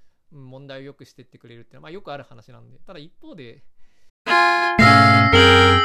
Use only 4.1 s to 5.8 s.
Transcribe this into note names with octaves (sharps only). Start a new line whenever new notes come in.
F4 G#5
G#2 B2 A3 C#4 F5 E6 A#6 C7
F#2 C4 G#4 A#4 G5 C7 F#7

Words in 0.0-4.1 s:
問題をよくしてってくれるっていうのは、まあ、よくある話なんで、ただ一方で、